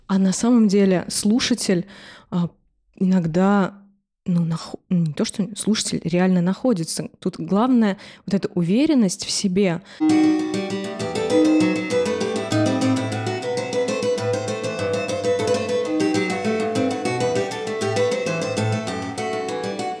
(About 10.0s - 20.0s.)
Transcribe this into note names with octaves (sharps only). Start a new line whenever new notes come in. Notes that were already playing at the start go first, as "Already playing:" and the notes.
Already playing: D#3
G3 F#4
G3
G3
G3
G3
A2
E2 G4
G3 A4
D#3 B4
E2 C5
F#3
F#3
F#2 B4
A3 B4
G3 G4
A2 E4
A2 D#4
G3 C4
A2 C4
A2 E4
A2 F#4
F#3 F#4
C3 B4
F#3 C5
C3 B4
A3 C5
A3 B4
A2 B4
A2 C5
A3 C5
E3 C5
G2
G2 C5
G2 C5
G2 B4
G2 A4
B4
A3 C5
A3 B4
D#3
F#3 G4
F#3 G4
G2 F#4
A3
G2
G2 C4
G2 F#4
B2 F#4
E2 B4
G3 G4
G3 A4
A3
A2 G4
A3 B4
F#3 C5
E3 C5
A2 C5
A2 A4
A3
F#2 G4
F#3
A3 F#4
F#2
E3
G3
F#4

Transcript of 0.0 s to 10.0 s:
А на самом деле слушатель а, иногда ну, нах... не то, что слушатель реально находится. Тут главное вот эта уверенность в себе